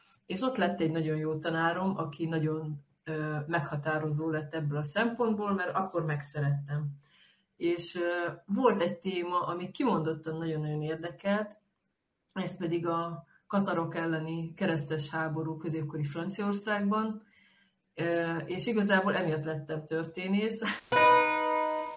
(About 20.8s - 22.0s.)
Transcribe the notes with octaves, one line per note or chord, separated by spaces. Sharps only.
D#4 B4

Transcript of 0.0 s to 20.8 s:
és ott lett egy nagyon jó tanárom, aki nagyon ö, meghatározó lett ebből a szempontból, mert akkor megszerettem. És volt egy téma, ami kimondottan nagyon-nagyon érdekelt, ez pedig a katarok elleni keresztes háború középkori Franciaországban, és igazából emiatt lettem történész.